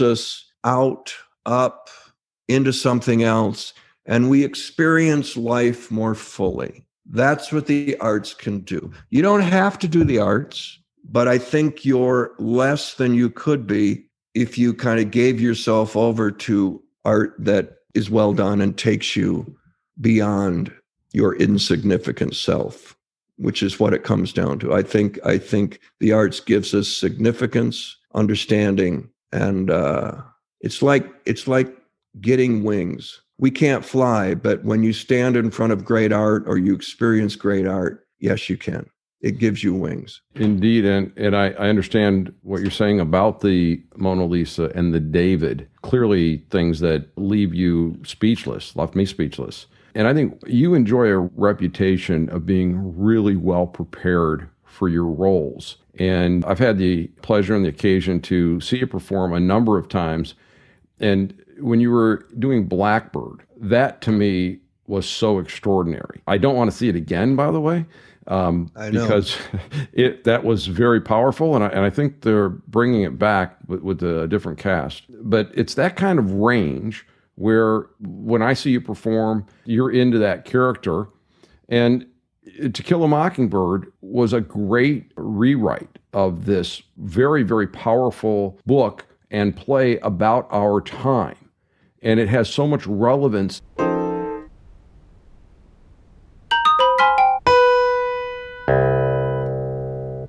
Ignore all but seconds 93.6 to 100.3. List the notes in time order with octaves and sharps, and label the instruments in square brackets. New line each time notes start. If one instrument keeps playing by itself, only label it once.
[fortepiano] D#3 D#4 C5 [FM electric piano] F3 C#4 F4 [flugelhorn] A4
[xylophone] A#5 G6 F#7
D#6
C5 B5
G#5 C6 F6 B6
G5
[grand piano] B4
[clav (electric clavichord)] C2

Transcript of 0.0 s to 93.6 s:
us out up into something else and we experience life more fully that's what the arts can do you don't have to do the arts but i think you're less than you could be if you kind of gave yourself over to art that is well done and takes you beyond your insignificant self which is what it comes down to. I think i think the arts gives us significance understanding and uh it's like it's like getting wings. We can't fly but when you stand in front of great art or you experience great art yes you can it gives you wings indeed and and I, I understand what you're saying about the mona lisa and the david clearly things that leave you speechless left me speechless and I think you enjoy a reputation of being really well prepared for your roles. And I've had the pleasure and the occasion to see you perform a number of times. And when you were doing Blackbird, that to me was so extraordinary. I don't want to see it again, by the way, um, because it that was very powerful, and I, and I think they're bringing it back with, with a different cast. But it's that kind of range where when I see you perform, you're into that character. And To Kill a Mockingbird was a great rewrite of this very, very powerful book and play about our time. And it has so much relevance